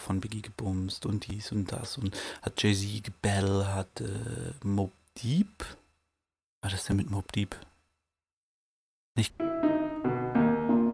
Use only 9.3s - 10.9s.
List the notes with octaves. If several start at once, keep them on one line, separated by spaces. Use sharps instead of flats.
E4
D#4
B2
D#2
A#2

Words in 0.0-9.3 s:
von Biggie gebumst und dies und das und hat Jay-Z gebattle, hat äh, Mob Deep. Was ist denn mit Mob Deep? Ich